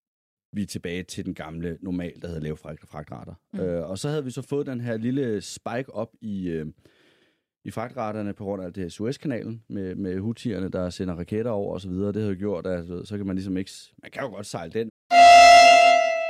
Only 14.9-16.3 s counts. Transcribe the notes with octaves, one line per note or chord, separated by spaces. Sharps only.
E5 F5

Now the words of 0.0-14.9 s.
vi er tilbage til den gamle normal, der hedder lave fragt- fragtrater. Mm. Øh, og så havde vi så fået den her lille spike op i, øh, i fragtraterne på grund af det her Suezkanalen med, med hutierne, der sender raketter over osv. Det har jo gjort, at så kan man ligesom ikke... Man kan jo godt sejle den